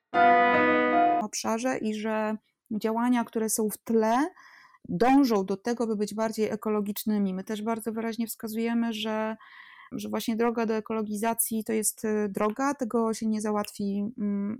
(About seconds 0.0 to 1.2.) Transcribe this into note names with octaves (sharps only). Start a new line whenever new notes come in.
B3 F4 F5
D#4 D#5
F4 F5